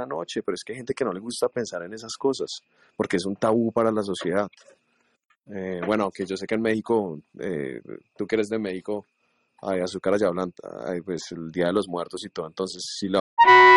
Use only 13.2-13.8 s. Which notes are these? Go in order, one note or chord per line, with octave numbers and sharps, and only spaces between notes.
A#5
F#4 B5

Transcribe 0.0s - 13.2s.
noche, pero es que hay gente que no le gusta pensar en esas cosas, porque es un tabú para la sociedad. Eh, bueno, aunque yo sé que en México, eh, tú que eres de México, hay azúcar allá hablan, hay, pues el Día de los Muertos y todo, entonces sí lo